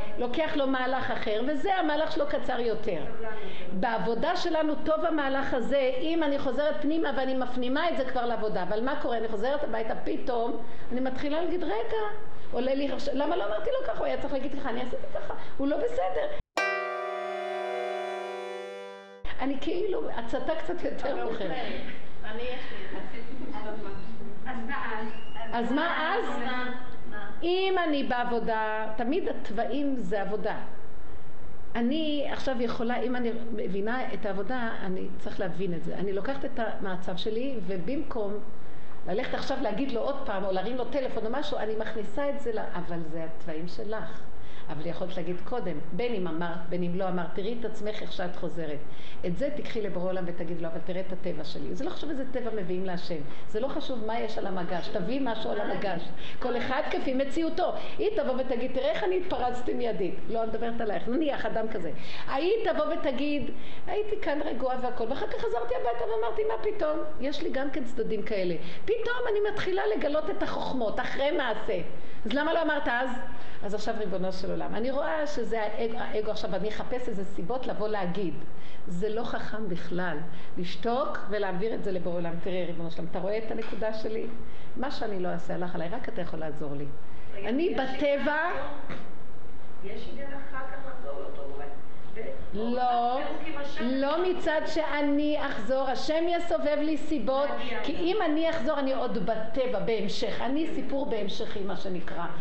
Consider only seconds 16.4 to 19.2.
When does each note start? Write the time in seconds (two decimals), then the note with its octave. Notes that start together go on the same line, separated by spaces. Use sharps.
16.57 G3 F#4 G4 B4 D#5 F5